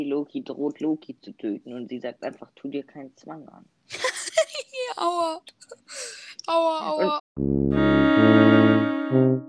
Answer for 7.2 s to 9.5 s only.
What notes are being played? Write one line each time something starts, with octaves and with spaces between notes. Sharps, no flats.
C#2
C#4 D#4
A2
C3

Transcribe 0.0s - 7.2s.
Loki droht Loki zu töten und sie sagt einfach, tu dir keinen Zwang an. Aua. Aua, aua,